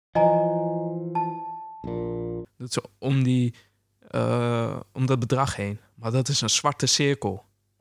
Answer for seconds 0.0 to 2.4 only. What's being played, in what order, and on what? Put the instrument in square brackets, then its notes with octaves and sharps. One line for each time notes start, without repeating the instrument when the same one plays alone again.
[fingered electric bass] E3 F3 [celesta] D#5 G#5 A#5
[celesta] A5
[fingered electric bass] A#1 A#2